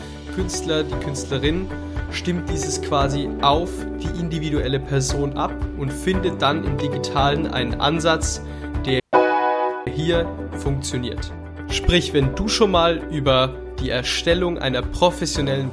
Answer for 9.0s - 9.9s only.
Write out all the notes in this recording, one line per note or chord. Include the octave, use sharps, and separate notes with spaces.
D#4 F#4 B4 G#5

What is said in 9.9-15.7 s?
hier funktioniert. Sprich, wenn du schon mal über die Erstellung einer professionellen